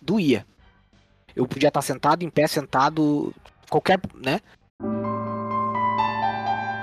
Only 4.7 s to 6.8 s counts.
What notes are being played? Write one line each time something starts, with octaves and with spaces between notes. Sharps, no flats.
A2 G3
C6
C6
C6
B5
A5
G5
G5